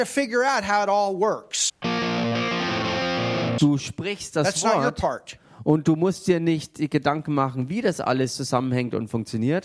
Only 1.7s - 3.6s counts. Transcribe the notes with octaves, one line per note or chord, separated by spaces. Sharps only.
F3 A#3
F3
A#2
F3 A#3
F3
C4
A2
F3 C4
F3
A#2
E3